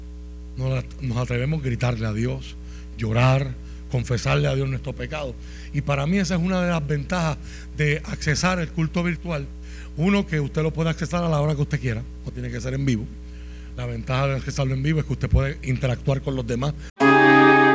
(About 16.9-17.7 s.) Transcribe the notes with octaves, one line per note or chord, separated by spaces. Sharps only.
C#3 D#4 G4 G#4